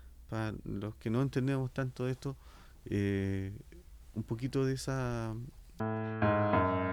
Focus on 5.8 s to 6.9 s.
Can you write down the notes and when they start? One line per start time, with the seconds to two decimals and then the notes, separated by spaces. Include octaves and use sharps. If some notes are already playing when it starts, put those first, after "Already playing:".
Already playing: A2
6.22 G#2
6.53 F#2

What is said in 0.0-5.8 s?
para los que no entendemos tanto de esto, eh, un poquito de esa